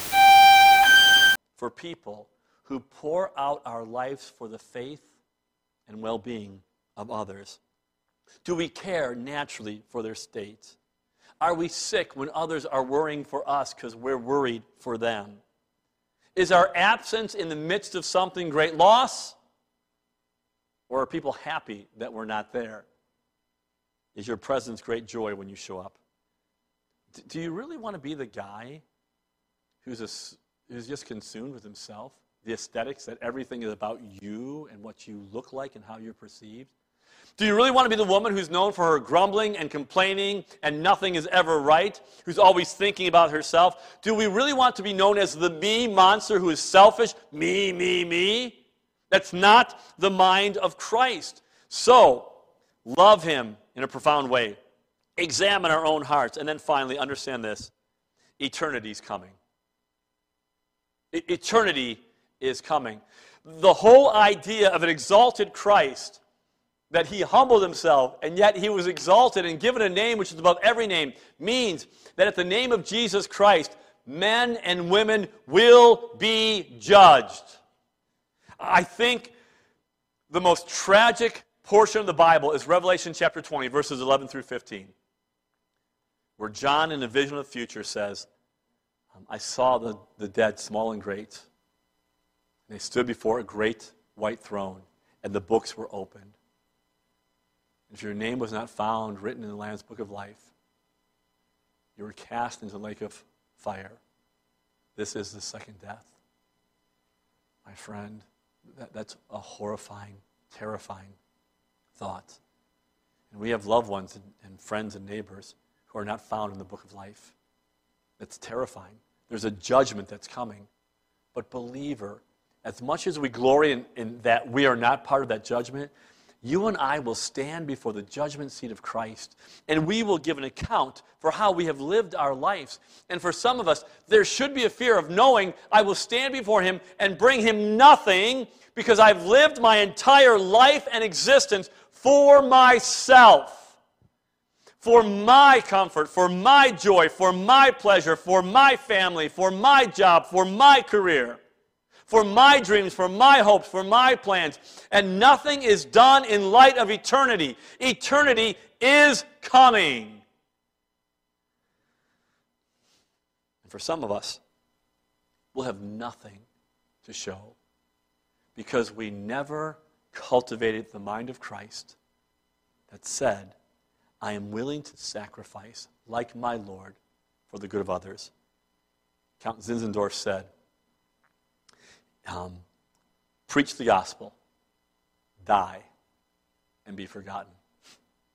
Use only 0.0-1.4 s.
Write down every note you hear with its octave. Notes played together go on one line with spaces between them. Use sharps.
G5
G6